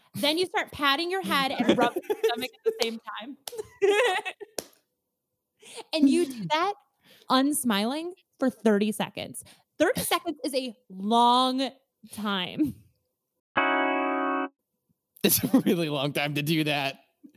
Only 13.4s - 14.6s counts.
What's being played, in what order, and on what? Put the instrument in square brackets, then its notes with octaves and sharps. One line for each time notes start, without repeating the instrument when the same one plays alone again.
[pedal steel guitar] C#4 D#4 E4 F#4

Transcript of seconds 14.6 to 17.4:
It's a really long time to do that.